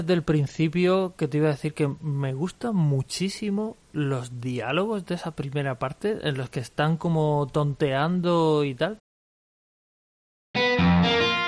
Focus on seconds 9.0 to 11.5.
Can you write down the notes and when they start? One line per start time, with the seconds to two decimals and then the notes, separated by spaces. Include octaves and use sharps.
10.56 B3
10.79 F2
11.03 A#3
11.20 F4